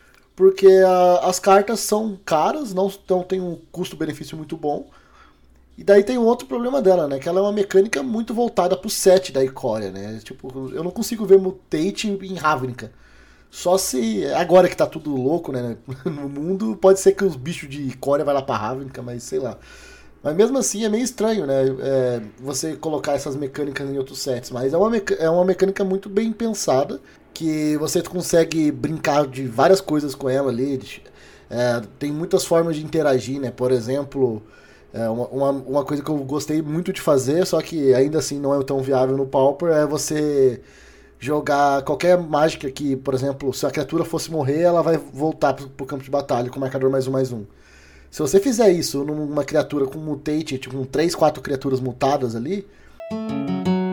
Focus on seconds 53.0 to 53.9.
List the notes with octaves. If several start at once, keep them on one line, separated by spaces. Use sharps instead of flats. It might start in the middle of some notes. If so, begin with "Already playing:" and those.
Already playing: E5
A3
C#3
F#3
F#3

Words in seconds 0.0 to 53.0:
porque a, as cartas são caras, não, não tem um custo-benefício muito bom. E daí tem um outro problema dela, né? Que ela é uma mecânica muito voltada pro set da Icória, né? Tipo, eu não consigo ver Mutate em Ravnica. Só se. Agora que tá tudo louco, né? No mundo, pode ser que os bichos de Icória vai lá pra Ravnica, mas sei lá. Mas mesmo assim é meio estranho, né? É, você colocar essas mecânicas em outros sets. Mas é uma, é uma mecânica muito bem pensada que você consegue brincar de várias coisas com ela ali. É, tem muitas formas de interagir, né? Por exemplo, é, uma, uma coisa que eu gostei muito de fazer, só que ainda assim não é tão viável no Pauper, é você jogar qualquer mágica que, por exemplo, se a criatura fosse morrer, ela vai voltar pro, pro campo de batalha com marcador mais um mais um. Se você fizer isso numa criatura com mutate, tipo com 3, 4 criaturas mutadas ali,